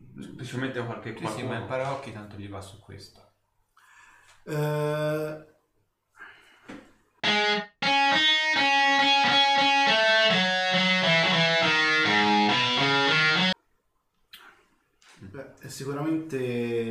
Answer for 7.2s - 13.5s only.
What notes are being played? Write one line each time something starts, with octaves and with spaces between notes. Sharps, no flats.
G#3
C#4
D#4
C#4
C#4
B3
C#4
C#4
A3
F#3
F#3
E3
F#3
E3
D#3
G#2
B2
C#3
D#3
F#3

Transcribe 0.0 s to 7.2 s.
Specialmente qualche Sì, sì, qualcuno- ma il paraocchi tanto gli va su questo. Eh,